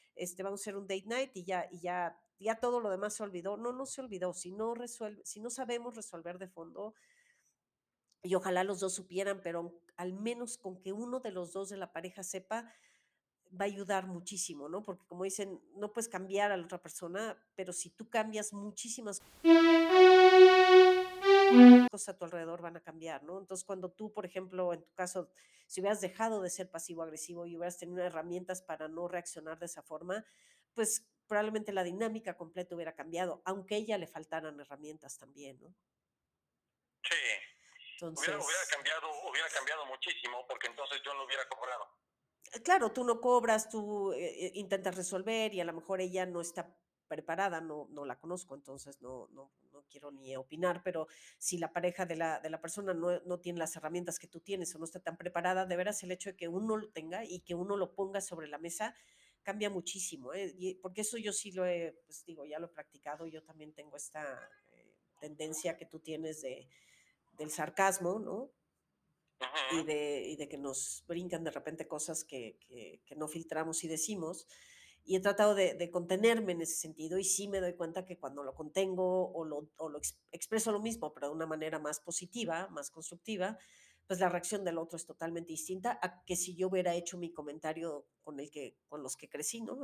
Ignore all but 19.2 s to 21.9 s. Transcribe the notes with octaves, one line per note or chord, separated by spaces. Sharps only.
E4
F#4
G4
B3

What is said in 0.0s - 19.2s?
este, vamos a hacer un date night y ya, y ya, ya todo lo demás se olvidó. No, no se olvidó. Si no resuelve, si no sabemos resolver de fondo, y ojalá los dos supieran, pero al menos con que uno de los dos de la pareja sepa, va a ayudar muchísimo, ¿no? Porque como dicen, no puedes cambiar a la otra persona, pero si tú cambias, muchísimas